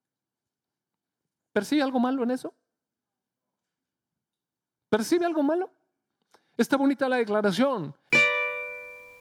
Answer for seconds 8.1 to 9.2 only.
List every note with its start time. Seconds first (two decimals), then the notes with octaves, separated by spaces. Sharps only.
8.13 B4 D5 A#5 D7